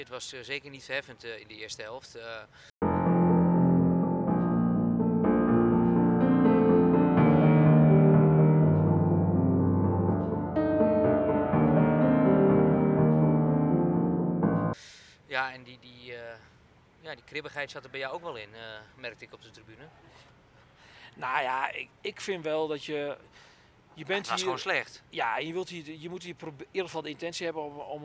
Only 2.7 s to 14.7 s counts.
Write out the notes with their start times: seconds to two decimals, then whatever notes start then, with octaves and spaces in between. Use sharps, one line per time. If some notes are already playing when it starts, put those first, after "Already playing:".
2.82 F1
3.06 F2
3.30 F1
3.54 C3
3.78 F1
4.03 F2
4.27 A#1
4.51 A#2
4.75 A#1
5.00 A3
5.24 A#1
5.48 A#2
5.72 F2
5.96 D3
6.21 C4
6.45 A3
6.69 F2
6.93 D3
7.17 D#2
7.41 D#3
7.65 D#2
7.89 G3
8.14 D#2
8.39 D#3
8.62 G1
8.86 F2
9.11 G1
9.35 C3
9.59 G1
9.84 F2
10.08 D2
10.32 D3
10.56 D#4
10.80 A3
11.04 D2
11.29 D3
11.53 D#2
11.77 D#3
12.01 C4
12.25 G3
12.49 D#2
12.73 D#3
12.98 D#2
13.22 D3
13.46 C4
13.70 F3
13.95 D#2
14.19 D3
14.43 A1